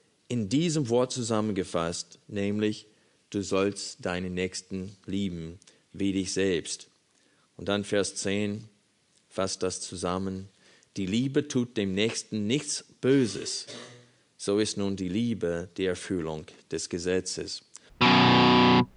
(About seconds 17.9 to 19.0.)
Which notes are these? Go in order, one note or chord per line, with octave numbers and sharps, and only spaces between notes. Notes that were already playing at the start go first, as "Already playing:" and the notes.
F#2 B2